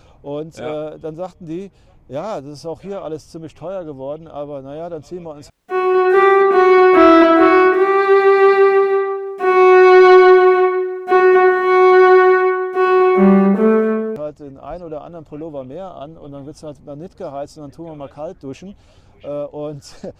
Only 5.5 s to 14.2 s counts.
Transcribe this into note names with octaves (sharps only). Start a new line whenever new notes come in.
F#4
G4
F#4
E4
F#4
G4
F#4
F#4
F#4
F#4
G3
A3